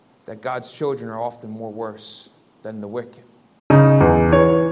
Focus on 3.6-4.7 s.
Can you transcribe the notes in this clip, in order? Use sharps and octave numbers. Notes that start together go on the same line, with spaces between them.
C#3 D#4
E2
E3 C#5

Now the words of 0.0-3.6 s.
that God's children are often more worse than the wicked